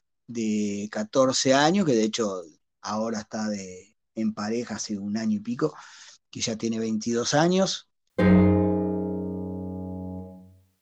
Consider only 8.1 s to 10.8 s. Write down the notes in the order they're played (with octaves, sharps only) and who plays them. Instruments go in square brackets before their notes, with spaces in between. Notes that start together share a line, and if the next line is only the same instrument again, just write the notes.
[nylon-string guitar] F#2 D#4 G#4 C5